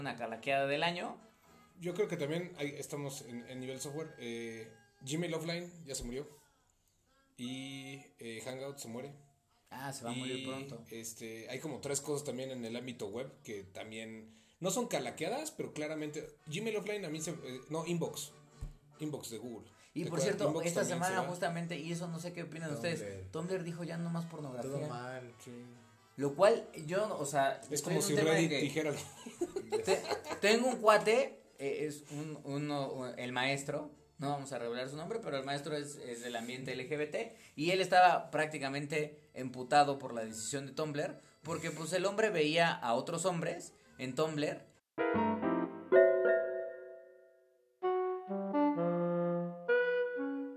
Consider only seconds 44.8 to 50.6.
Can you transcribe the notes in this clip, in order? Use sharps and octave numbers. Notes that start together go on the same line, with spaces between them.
E4 G#4 A#4 B4 F5
G2 A3 E5 A#5
F3 C4 D#4 E4 G4
F#4 C5 C#5 E5
B4 D5 E5
F#4
G3
D4
F3
B4
C#4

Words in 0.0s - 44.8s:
una calaqueada del año. Yo creo que también estamos en, en nivel software. Eh, Gmail Offline ya se murió. Y eh, Hangout se muere. Ah, se va a Y, morir pronto. Este, hay como tres cosas también en el ámbito web que también no son calaqueadas, pero claramente Gmail Offline a mí se eh, no Inbox. Inbox de Google. Y ¿Te por cierto, Inbox esta se semana va. justamente, y eso no sé qué opinan Tumblr. ustedes, Tumblr dijo ya no más pornografía. Todo mal. Sí. Lo cual, yo, o sea, Es como si Reddit que dijera te- tengo un cuate, eh, es un, uno, el maestro, no vamos a revelar su nombre, pero el maestro es, es del ambiente LGBT y él estaba prácticamente emputado por la decisión de Tumblr, porque pues el hombre veía a otros hombres en Tumblr